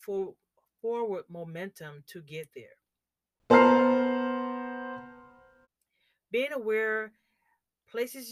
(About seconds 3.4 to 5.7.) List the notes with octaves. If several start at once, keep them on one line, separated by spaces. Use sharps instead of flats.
B3 C5 A5 A#5 F6 C7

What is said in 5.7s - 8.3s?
Being aware places